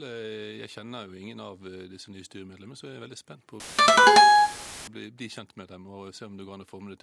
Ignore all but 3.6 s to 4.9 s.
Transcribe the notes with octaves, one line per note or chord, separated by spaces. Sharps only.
D5
E5
B4
G#4
G#5